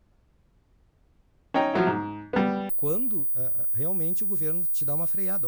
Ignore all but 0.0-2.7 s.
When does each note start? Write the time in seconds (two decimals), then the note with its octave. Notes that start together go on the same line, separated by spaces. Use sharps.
1.54 C#4 D#4 G5 A#5
1.73 F3 F#3 E4
1.87 G#2
2.33 G3 B3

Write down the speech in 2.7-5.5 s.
quando ah, realmente o governo te dá uma freada.